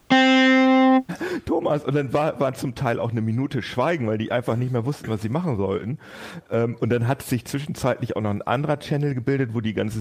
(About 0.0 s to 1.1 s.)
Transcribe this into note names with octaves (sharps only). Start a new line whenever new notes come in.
C4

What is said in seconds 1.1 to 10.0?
Thomas, und dann war, war zum Teil auch eine Minute Schweigen, weil die einfach nicht mehr wussten, was sie machen sollten. Ähm, und dann hat sich zwischenzeitlich auch noch ein anderer Channel gebildet, wo die ganze